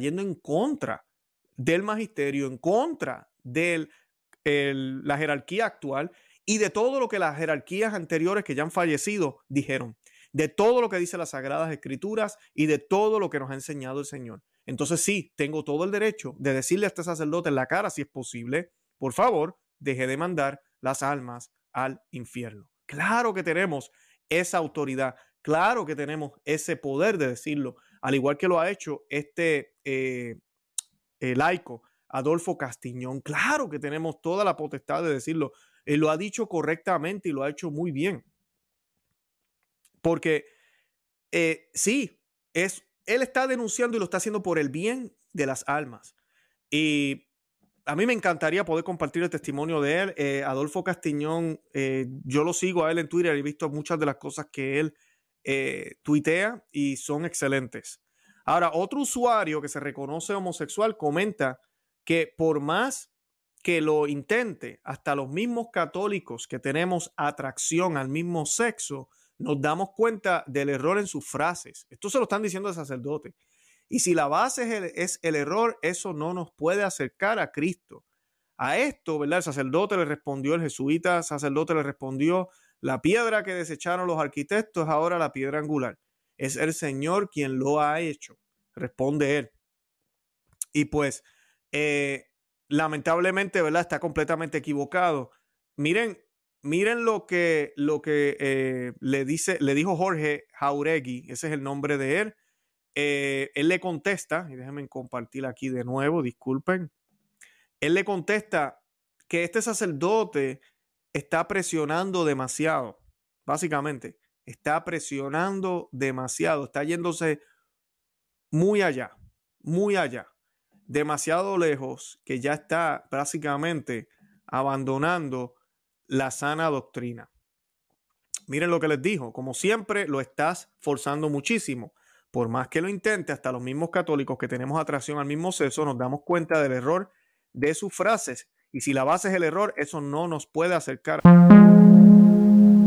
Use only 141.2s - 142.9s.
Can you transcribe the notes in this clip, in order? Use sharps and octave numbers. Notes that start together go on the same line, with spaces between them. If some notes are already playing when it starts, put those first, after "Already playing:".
F3
G#3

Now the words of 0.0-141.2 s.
yendo en contra del magisterio, en contra de la jerarquía actual y de todo lo que las jerarquías anteriores que ya han fallecido dijeron, de todo lo que dice las Sagradas Escrituras y de todo lo que nos ha enseñado el Señor. Entonces sí, tengo todo el derecho de decirle a este sacerdote en la cara, si es posible, por favor, deje de mandar las almas al infierno. Claro que tenemos esa autoridad. Claro que tenemos ese poder de decirlo, al igual que lo ha hecho este eh, laico Adolfo Castiñón. Claro que tenemos toda la potestad de decirlo. Él lo ha dicho correctamente y lo ha hecho muy bien. Porque eh, sí, es, él está denunciando y lo está haciendo por el bien de las almas. Y a mí me encantaría poder compartir el testimonio de él. Eh, Adolfo Castiñón, yo lo sigo a él en Twitter, he visto muchas de las cosas que él eh, tuitea y son excelentes. Ahora, otro usuario que se reconoce homosexual comenta que por más que lo intente, hasta los mismos católicos que tenemos atracción al mismo sexo, nos damos cuenta del error en sus frases. Esto se lo están diciendo el sacerdote. Y si la base es el, es el, error, eso no nos puede acercar a Cristo. A esto, ¿verdad? El sacerdote le respondió, el jesuita sacerdote le respondió, la piedra que desecharon los arquitectos es ahora la piedra angular. Es el Señor quien lo ha hecho, responde él. Y pues, eh, lamentablemente, ¿verdad? Está completamente equivocado. Miren, miren lo que, lo que eh, le, dice, le dijo Jorge Jauregui, ese es el nombre de él. Eh, él le contesta, y déjenme compartir aquí de nuevo, disculpen. Él le contesta que este sacerdote está presionando demasiado, básicamente, está presionando demasiado, está yéndose muy allá, muy allá, demasiado lejos, que ya está básicamente abandonando la sana doctrina. Miren lo que les dijo, como siempre lo estás forzando muchísimo. Por más que lo intente, hasta los mismos católicos que tenemos atracción al mismo sexo nos damos cuenta del error de sus frases. Y si la base es el error, eso no nos puede acercar